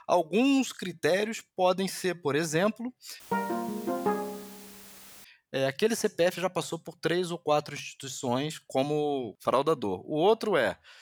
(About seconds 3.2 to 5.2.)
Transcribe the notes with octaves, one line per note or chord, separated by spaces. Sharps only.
G3 A#4
A#3 F4
G#3
C4 F4
G3 G#4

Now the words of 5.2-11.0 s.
é, aquele CPF já passou por três ou quatro instituições como fraudador. O outro é,